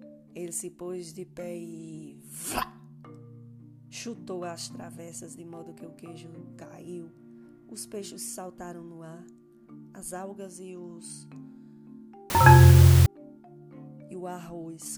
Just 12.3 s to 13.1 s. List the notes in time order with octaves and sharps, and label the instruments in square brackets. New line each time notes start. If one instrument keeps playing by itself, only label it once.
[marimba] F#2
C3
F2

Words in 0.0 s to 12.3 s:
ele se pôs de pé e vá! chutou as travessas de modo que o queijo caiu, os peixes saltaram no ar as algas e os